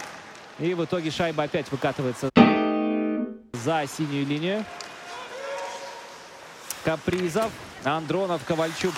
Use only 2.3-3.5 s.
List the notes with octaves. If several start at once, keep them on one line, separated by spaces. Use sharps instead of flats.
A3 B3 D#4 G4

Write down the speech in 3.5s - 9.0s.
за синюю линию. Капризов. Андронов, Ковальчук,